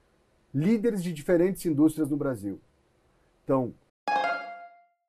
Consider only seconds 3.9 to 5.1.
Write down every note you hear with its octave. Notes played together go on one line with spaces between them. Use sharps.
G#5
C5
F5